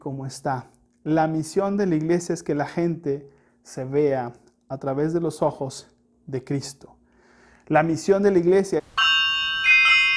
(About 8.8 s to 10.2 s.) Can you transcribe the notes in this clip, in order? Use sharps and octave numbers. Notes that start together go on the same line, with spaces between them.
C#6 E6 G6 F7 F#7
G6 C7 D#7
E6 C7 D#7 F#7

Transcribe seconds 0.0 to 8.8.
como está. La misión de la iglesia es que la gente se vea a través de los ojos de Cristo. La misión de la iglesia